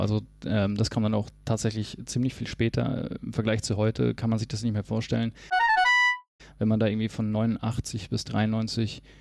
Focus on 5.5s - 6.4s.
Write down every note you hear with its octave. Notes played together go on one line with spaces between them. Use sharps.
F#5
A#5
A5
F#5
B5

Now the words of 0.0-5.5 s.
Also ähm, das kam dann auch tatsächlich ziemlich viel später. Im Vergleich zu heute kann man sich das nicht mehr vorstellen.